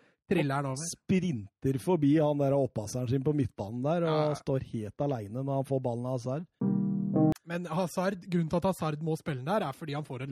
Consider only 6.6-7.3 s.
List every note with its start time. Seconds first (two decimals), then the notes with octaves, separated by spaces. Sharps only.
6.61 C3 D#3 G3 A#3
7.14 C3 D#3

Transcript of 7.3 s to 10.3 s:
Men Hazard, grunnen til at Hazard må spille den der, er fordi han får en